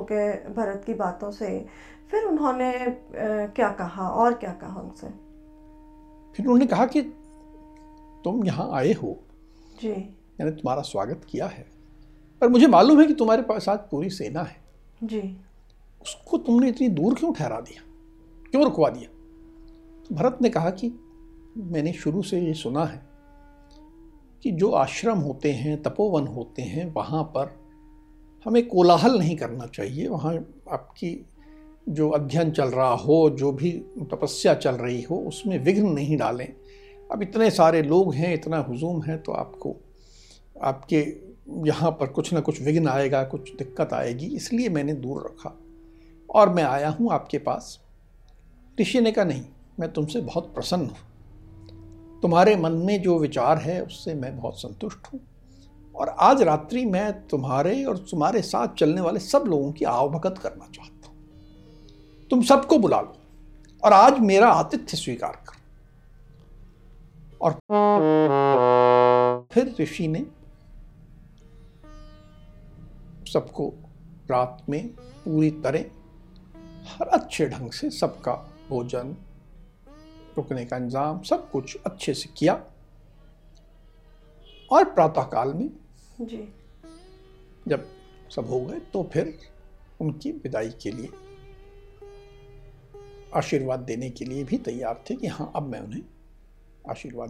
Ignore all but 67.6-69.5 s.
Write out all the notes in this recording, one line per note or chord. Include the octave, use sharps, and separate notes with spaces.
G#3
D#3
C#3
B2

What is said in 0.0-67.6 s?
गए भरत की बातों से फिर उन्होंने क्या कहा और क्या कहा उनसे? फिर उन्होंने कहा कि तुम यहाँ आए हो। जी। मैंने तुम्हारा स्वागत किया है। पर मुझे मालूम है कि तुम्हारे पास आज पूरी सेना है। जी। उसको तुमने इतनी दूर क्यों ठहरा दिया? क्यों रुकवा दिया? तो भरत ने कहा कि मैंने शुरू से ये सुना है कि जो आश्रम होते हैं, तपोवन होते हैं, वहाँ पर हमें कोलाहल नहीं करना चाहिए। वहाँ आपकी जो अध्ययन चल रहा हो, जो भी तपस्या चल रही हो, उसमें विघ्न नहीं डालें। अब इतने सारे लोग हैं, इतना हुजूम है तो आपको, आपके यहाँ पर कुछ ना कुछ विघ्न आएगा, कुछ दिक्कत आएगी, इसलिए मैंने दूर रखा। और मैं आया हूँ आपके पास। ऋषि ने कहा, नहीं, मैं तुमसे बहुत प्रसन्न हूँ। तुम्हारे मन में जो विचार है, उससे मैं बहुत संतुष्ट हूँ। और आज रात्रि मैं तुम्हारे और तुम्हारे साथ चलने वाले सब लोगों की आवभगत करना चाहता हूँ। तुम सबको बुला लो और आज मेरा आतिथ्य स्वीकार करो। और